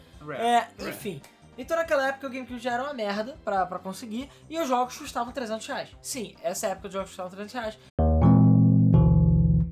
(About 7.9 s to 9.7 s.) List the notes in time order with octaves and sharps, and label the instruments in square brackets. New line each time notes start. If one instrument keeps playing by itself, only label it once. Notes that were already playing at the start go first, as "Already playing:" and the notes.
[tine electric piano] D#2
A#2 E3 G#3 C4
G#1 D2 B2 D3 E3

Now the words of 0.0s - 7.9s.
Rare. É, Rare. enfim. Então naquela época o GameCube já era uma merda pra, pra conseguir e os jogos custavam 300 reais. Sim, essa época os jogos custavam 300 reais.